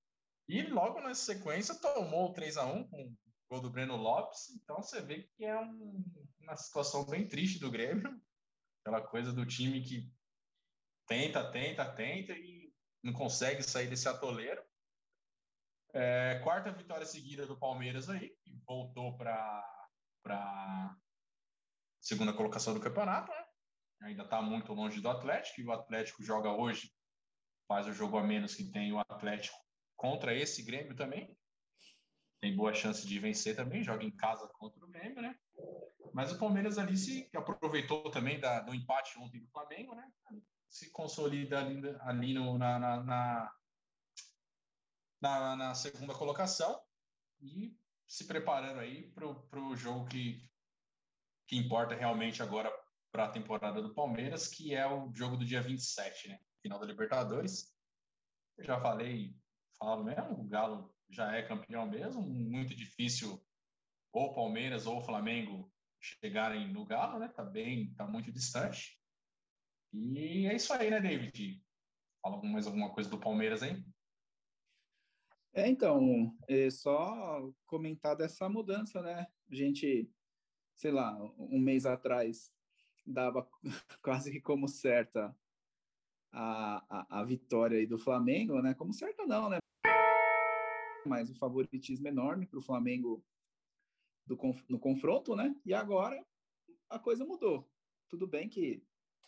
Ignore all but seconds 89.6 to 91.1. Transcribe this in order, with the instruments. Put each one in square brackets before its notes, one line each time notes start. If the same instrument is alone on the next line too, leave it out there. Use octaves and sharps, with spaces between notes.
[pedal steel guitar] A4 A#4 E5